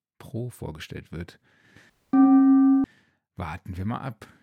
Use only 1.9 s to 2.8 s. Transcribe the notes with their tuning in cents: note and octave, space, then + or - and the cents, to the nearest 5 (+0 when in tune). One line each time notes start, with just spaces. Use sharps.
C#4 -45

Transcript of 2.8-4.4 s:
Warten wir mal ab.